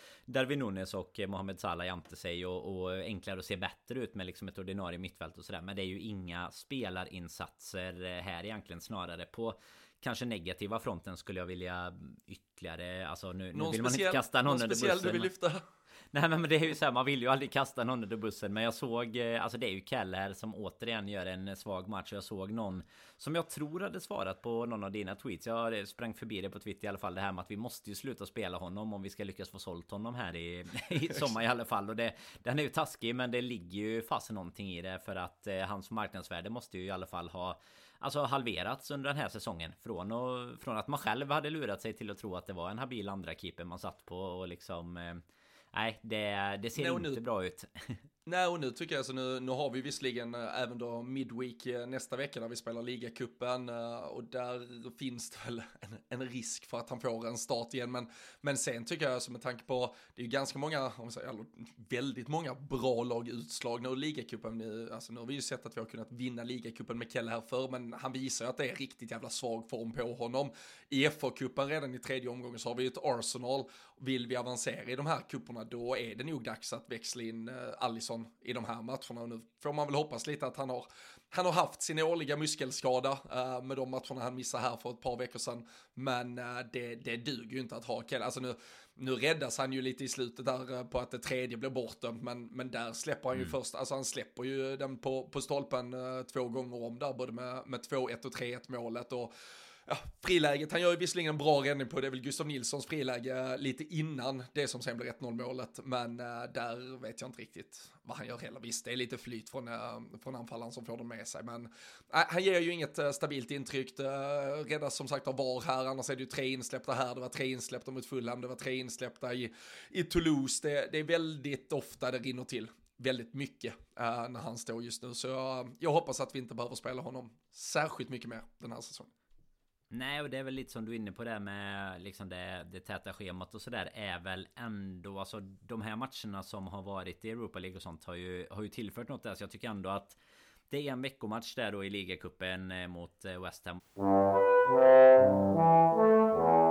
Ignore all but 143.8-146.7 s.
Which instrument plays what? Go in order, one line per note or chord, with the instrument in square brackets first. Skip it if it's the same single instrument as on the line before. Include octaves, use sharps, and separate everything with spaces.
[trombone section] G2
B4
C3
G2
E3
A3
E2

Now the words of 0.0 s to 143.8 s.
Darwin Nunes och Mohamed Salah jämte sig och, och, enklare att se bättre ut med liksom ett ordinarie mittfält och sådär. Men det är ju inga spelarinsatser eh, här egentligen snarare på kanske negativa fronten skulle jag vilja ytterligare. Alltså nu, nu vill man inte kasta någon, någon under bussen. du vill lyfta? Nej men det är ju så här, man vill ju aldrig kasta någon under bussen Men jag såg, eh, alltså det är ju Kalle här som återigen gör en svag match Jag såg någon som jag tror hade svarat på någon av dina tweets Jag sprang förbi det på Twitter i alla fall Det här med att vi måste ju sluta spela honom Om vi ska lyckas få sålt honom här i, i sommar i alla fall Och det, den är ju taskig men det ligger ju fast någonting i det För att eh, hans marknadsvärde måste ju i alla fall ha Alltså halverats under den här säsongen Från, och, från att man själv hade lurat sig till att tro att det var en habil andra keeper man satt på och liksom eh, Nej, det, det ser no, inte nu, bra ut. Nej, och nu tycker jag så nu, nu har vi visserligen eh, även då Midweek eh, nästa vecka när vi spelar ligacupen eh, och där finns det väl en, en, risk för att han får en start igen. Men, men sen tycker jag, alltså med tanke på, det är ju ganska många, om säger, alltså, väldigt många bra lag utslagna ur ligacupen. Nu, alltså, nu har vi ju sett att vi har kunnat vinna ligacupen med Kelle här för men han visar ju att det är riktigt jävla svag form på honom. I FA-cupen redan i tredje omgången så har vi ju ett Arsenal. Vill vi avancera i de här cuperna då är det nog dags att växla in Alisson. Johansson i de här matcherna. Och nu får man väl hoppas lite att han har, han har haft sin årliga muskelskada uh, med de matcherna han missade här för ett par veckor sedan. Men uh, det, det duger ju inte att ha Kell. Alltså nu, nu räddas han ju lite i slutet där uh, på att det tredje blir bortdömt. Men, men där släpper han ju mm. först, alltså han släpper ju den på, på stolpen två gånger om där, både med, med 2-1 och 3-1 målet. Och ja, friläget, han gör ju visserligen en bra räddning på det, är väl Gustav Nilssons friläge lite innan det som sen blir 1-0 målet, men äh, där vet jag inte riktigt vad han gör heller. Visst, det är lite flyt från, äh, från anfallaren som får den med sig, men äh, han ger ju inget äh, stabilt intryck. Äh, räddas som sagt av VAR här, annars är det ju tre insläppta här, det var tre insläppta mot Fulham, det var tre insläppta i, i Toulouse, det, det är väldigt ofta det rinner till väldigt mycket uh, när han står just nu. Så jag, jag hoppas att vi inte behöver spela honom särskilt mycket mer den här säsongen. Nej och det är väl lite som du är inne på det med liksom det, det täta schemat och sådär är väl ändå alltså de här matcherna som har varit i Europa League och sånt har ju, har ju tillfört något där. Så jag tycker ändå att det är en veckomatch där då i ligacupen eh, mot eh, West Ham.